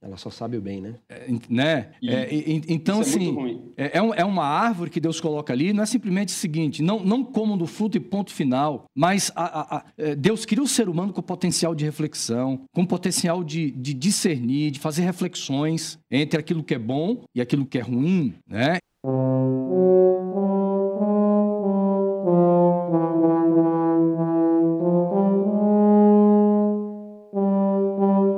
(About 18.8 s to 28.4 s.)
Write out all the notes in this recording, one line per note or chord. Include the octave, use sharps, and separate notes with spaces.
C3
F#3
G3
G#3
G3
F3
E3
E3
E3
E3
F3
G3
G#3
G3
G3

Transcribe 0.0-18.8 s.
Ela só sabe o bem, né? É, né? É, então, assim, é, é, é, uma árvore que Deus coloca ali, não é simplesmente o seguinte, não, não comam do fruto e ponto final, mas a, a, a, é, Deus cria o ser humano com potencial de reflexão, com potencial de, de discernir, de fazer reflexões entre aquilo que é bom e aquilo que é ruim, né?